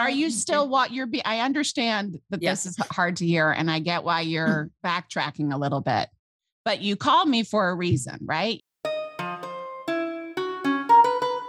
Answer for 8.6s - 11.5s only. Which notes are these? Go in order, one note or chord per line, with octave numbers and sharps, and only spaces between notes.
D#5
F3
C5
E4
F#4
C#4
A#4
B4
B4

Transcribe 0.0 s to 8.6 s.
are you still what you're be I understand that Yeah. this is hard to hear and I get why you're backtracking a little bit. But you called me for a reason, right?